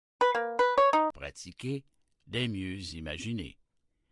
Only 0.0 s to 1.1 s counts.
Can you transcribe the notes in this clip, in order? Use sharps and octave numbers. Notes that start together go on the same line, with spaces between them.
B4
A#3
B4
C#5
D#4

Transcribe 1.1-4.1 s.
pratiqué, des mieux imaginés.